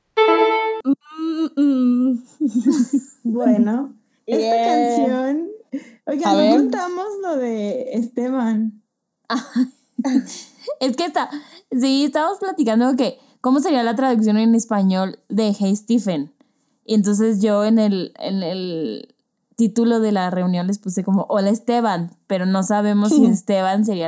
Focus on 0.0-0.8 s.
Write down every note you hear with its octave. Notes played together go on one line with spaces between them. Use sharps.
A4
E4
A4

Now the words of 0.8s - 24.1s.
Bueno, esta Yeah. canción. A Oigan, no ver. contamos lo de Esteban. Es que está, sí, estábamos platicando que cómo sería la traducción en español de Hey Stephen. Y entonces yo en el, en el título de la reunión les puse como Hola Esteban, pero no sabemos si Esteban sería